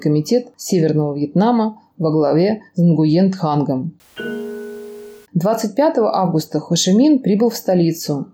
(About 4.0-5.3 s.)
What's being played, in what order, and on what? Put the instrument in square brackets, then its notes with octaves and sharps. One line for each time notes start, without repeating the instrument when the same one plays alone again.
[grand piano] G#3 A#3 F#6 F7 G7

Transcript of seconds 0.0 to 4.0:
комитет Северного Вьетнама во главе с Нгуен Тхангом.